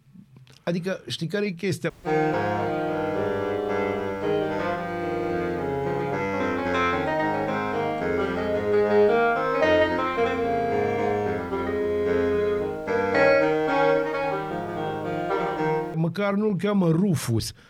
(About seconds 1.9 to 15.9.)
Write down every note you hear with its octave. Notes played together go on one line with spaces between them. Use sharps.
D#3 F3
G#2
D#3
G2
G#2 G3
G#2
G2
G2
D#3 G#3
G3
G2
F3
G2 F3
D#3
F2
C#3
G2 F3
F3
G2 G3
C#4
F2 C4
C#4
F2
C4
D#3 C#4
D#4
G#2 D#4
C#4
G#2 C4
D#3 A#3
F2 G#3
G3
F2
G#3
G#2 G#3
G#3
G#2
G#3
D#3 A#3
D#3 C4
C#4
F2 D#4
D#4
F2
C4
F2 A#3
C4
A#3
C#3
G#2
G#2
F2 G3
G3
F2 G3
G#3
F2
F2
F2
D#3
G2 A#3
D#3 C#4
D#3
D#3 C#4
D#3 C#4
D#4
C#4
D#3
G3
G#2 F3
F3
D#3
G3
D#3 F3
D#3 G3
F3
G3
D#3 F3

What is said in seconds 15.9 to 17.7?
Măcar nu-l cheamă Rufus.